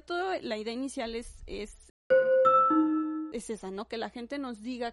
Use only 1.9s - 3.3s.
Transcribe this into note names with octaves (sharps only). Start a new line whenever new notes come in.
C5
E6
D#4